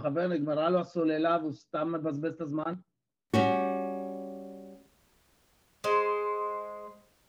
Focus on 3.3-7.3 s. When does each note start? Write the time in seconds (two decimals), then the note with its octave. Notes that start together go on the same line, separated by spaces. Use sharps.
3.33 G3 C#4 F#4
5.84 G#3 C5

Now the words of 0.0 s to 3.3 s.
חבר, נגמרה לו הסוללה והוא סתם מבזבז את הזמן,